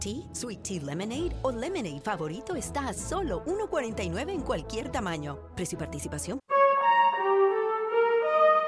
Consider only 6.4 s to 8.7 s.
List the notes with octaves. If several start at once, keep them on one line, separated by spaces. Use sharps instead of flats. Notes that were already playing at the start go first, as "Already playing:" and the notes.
C#5
A#5
G4
A4
A#4
D#5